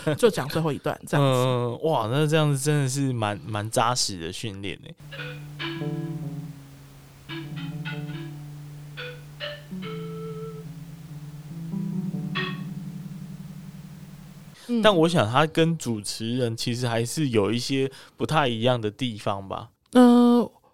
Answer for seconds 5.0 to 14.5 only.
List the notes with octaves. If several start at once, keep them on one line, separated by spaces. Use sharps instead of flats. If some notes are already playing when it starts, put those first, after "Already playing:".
Already playing: D3
C#5
D3 B4
D3 E4
E3
D3
C#3
C#3
D3 E4
D3
C#3 E3
C#4
D3
D4
D3
D4
E4
B4
D5
F#3
C#3 E3 A4
D3
C#3
D3
C#3 E3
E3 G3
D3 F#3
D3
C#3 F#4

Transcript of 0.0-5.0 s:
就讲最后一段这样子。嗯，哇，那这样子真的是蛮蛮扎实的训练呢。